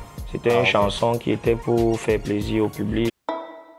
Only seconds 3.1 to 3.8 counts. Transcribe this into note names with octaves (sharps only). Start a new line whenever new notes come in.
E4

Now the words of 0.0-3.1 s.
c'était Ah, une ok. chanson qui était pour faire plaisir au public.